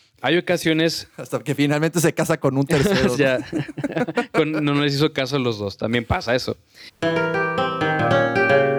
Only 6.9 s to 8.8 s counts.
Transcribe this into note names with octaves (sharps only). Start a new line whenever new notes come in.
E3
A#4
G4
C4
D#3
A#2
C#4
G4
C#3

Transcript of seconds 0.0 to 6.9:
hay ocasiones Hasta que finalmente se casa con un tercero. ¿no? ya. Con- no les hizo caso a los dos. También pasa eso.